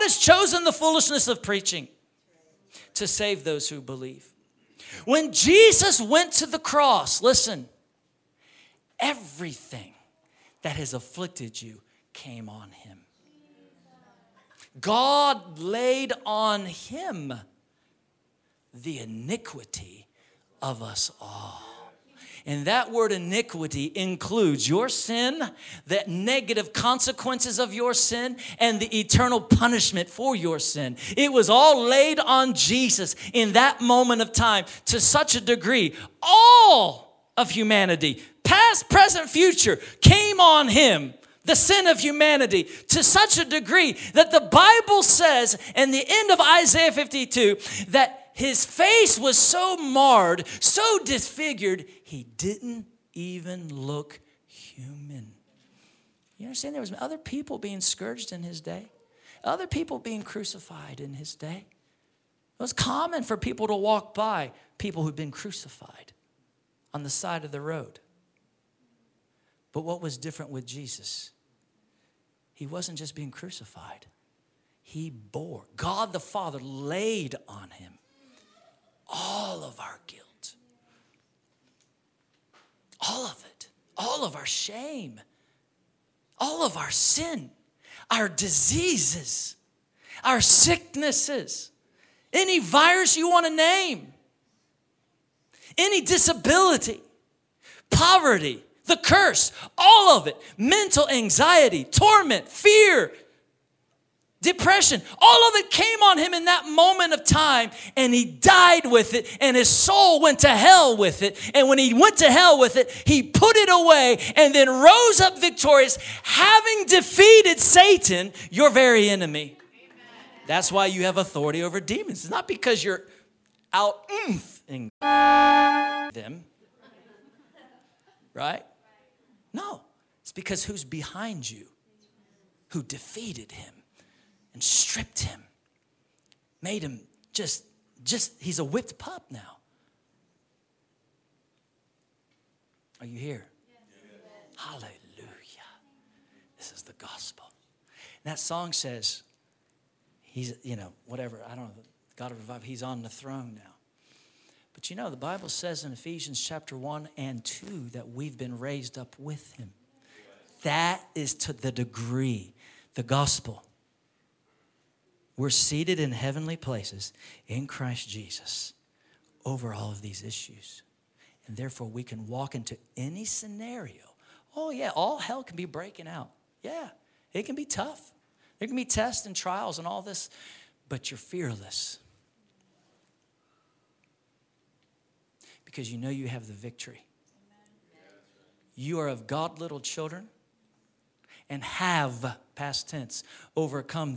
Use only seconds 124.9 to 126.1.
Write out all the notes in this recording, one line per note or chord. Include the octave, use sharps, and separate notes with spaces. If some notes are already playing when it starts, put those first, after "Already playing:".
D4 G#5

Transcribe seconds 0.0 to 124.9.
has chosen the foolishness of preaching to save those who believe. When Jesus went to the cross, listen, everything that has afflicted you came on him. God laid on him the iniquity of us all. And that word iniquity includes your sin, the negative consequences of your sin, and the eternal punishment for your sin. It was all laid on Jesus in that moment of time to such a degree. All of humanity, past present, future came on him the sin of humanity to such a degree that the Bible says in the end of Isaiah 52 that his face was so marred, so disfigured, he didn't even look human. You understand? There was other people being scourged in his day, other people being crucified in his day. It was common for people to walk by people who'd been crucified on the side of the road. But what was different with Jesus? He wasn't just being crucified, he bore. God the Father laid on him all of our guilt, all of it, all of our shame, all of our sin, our diseases, our sicknesses, any virus you want to name, any disability, poverty, the curse, all of it, mental anxiety, torment, fear, depression, all of it came on him in that moment of time, and he died with it, and his soul went to hell with it. And when he went to hell with it, he put it away and then rose up victorious, having defeated Satan, your very enemy. That's why you have authority over demons. It's not because you're out ing